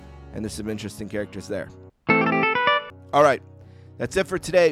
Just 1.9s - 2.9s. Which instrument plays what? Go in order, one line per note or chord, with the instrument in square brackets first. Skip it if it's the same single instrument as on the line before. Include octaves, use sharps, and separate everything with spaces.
[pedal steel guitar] E3 A3 C4 A4
G4
A4
G4
A4
B4
D5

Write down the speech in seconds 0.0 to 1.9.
And there's some interesting characters there.